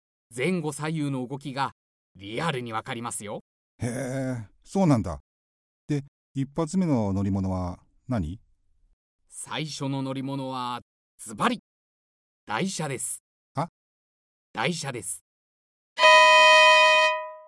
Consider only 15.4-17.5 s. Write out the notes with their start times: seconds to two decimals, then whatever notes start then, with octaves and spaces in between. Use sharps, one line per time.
15.99 D#5 B5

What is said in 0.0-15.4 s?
前後左右の動きがリアルにわかりますよ。へえ、そうなんだ。で、一発目の乗り物は何？最初の乗り物は、ズバリ台車です。あ？台車です。